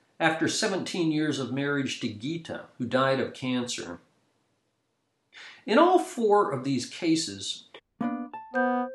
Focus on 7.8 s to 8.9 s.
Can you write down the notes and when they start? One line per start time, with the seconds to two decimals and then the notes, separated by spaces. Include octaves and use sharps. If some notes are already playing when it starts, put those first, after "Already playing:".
8.01 A#3 B3 D4
8.34 A5
8.54 B3 C5 G6